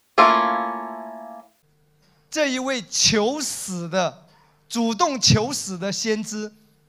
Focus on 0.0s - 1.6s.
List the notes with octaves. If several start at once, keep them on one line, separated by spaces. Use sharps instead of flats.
A3 A#3 C#4 E4 F4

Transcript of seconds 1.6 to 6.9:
这一位求死的、主动求死的先知，